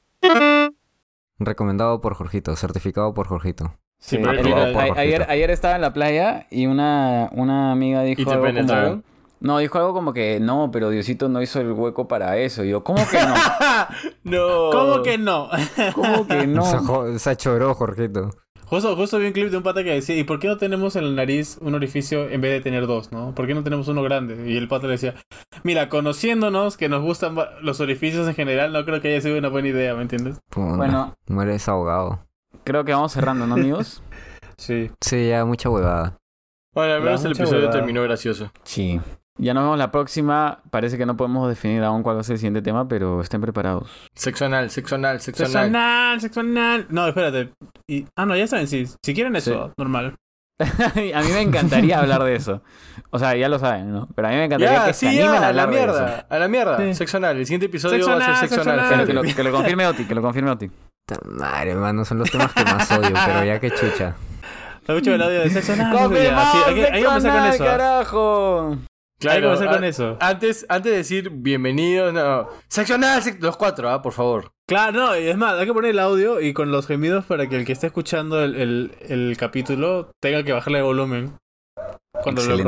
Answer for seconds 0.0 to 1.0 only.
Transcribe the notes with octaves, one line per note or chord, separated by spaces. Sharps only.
F#4
E4
A#3
D4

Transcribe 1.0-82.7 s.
Recomendado por Jorgito, certificado por Jorgito. Sí, Sí, pero ayer, ayer estaba en la playa y una, una amiga dijo ¿Y te algo? No, dijo algo como que no, pero Diosito no hizo el hueco para eso. Y yo, ¿cómo que no? No. ¿Cómo que no? ¿Cómo que no? Se, se achoró Jorgito. Justo, justo vi un clip de un pata que decía, ¿y por qué no tenemos en la nariz un orificio en vez de tener dos, no? ¿Por qué no tenemos uno grande? Y el pata le decía, mira, conociéndonos, que nos gustan los orificios en general, no creo que haya sido una buena idea, ¿me entiendes? Bueno. Mueres ahogado. Creo que vamos cerrando, ¿no, amigos? Sí. Sí, ya mucha huevada. Bueno, al menos el episodio huevada. terminó gracioso. Sí. Ya nos vemos la próxima. Parece que no podemos definir aún cuál va a ser el siguiente tema, pero estén preparados. Sexo anal, sexo anal, sexo anal. Sexo anal, sexo anal. No, espérate. Y, ah, no, ya saben, sí. Si quieren eso, Sí. normal. a mí me encantaría hablar de eso. O sea, ya lo saben, ¿no? Pero a mí me encantaría Ya, que sí, se animen ya, a a la hablar de eso. mierda. A la mierda. Sí. Sexo anal. El siguiente episodio Sexo va a ser sexo anal. Pero que lo, que lo confirme Oti, que lo confirme Oti. Madre, hermano, son los temas que más odio, pero ya que chucha. Está mucho el audio de sexo anal. sí, que, hay que empezar con eso. ¿ah? Carajo! hay que Claro, empezar con a- eso. Antes, antes de decir bienvenidos, no. Sex- los cuatro, ah, por favor. Claro, no, y es más, hay que poner el audio y con los gemidos para que el que esté escuchando el, el, el capítulo tenga que bajarle el volumen cuando lo Excelente.